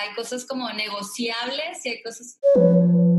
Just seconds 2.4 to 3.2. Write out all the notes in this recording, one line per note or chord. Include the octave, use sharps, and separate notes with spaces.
C#5
F3 B4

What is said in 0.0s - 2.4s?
hay cosas como negociables y hay cosas